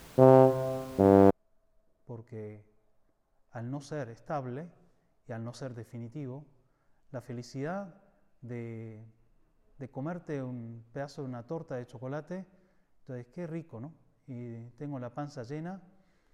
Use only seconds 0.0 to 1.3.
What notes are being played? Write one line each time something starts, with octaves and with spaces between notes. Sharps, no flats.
C3
G2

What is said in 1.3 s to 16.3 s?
Porque al no ser estable y al no ser definitivo, la felicidad de, de comerte un pedazo de una torta de chocolate, entonces qué rico, ¿no? Y tengo la panza llena,